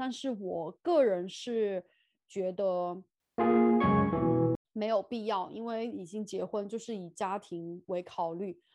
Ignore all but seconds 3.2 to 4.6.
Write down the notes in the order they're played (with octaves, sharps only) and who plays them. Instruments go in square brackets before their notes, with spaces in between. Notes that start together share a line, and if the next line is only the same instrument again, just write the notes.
[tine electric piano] A#3 F4 G#4
C#2 F#2 G#3 C#4 C#5 C#6
B2 E3